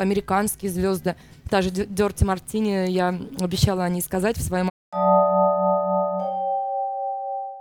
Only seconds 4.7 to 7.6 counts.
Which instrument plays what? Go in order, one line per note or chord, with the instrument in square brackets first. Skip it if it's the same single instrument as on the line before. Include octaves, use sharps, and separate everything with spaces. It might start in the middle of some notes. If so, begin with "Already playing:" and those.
[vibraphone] F#3 D5 E5 F#5 A5 D#6
C#5 G5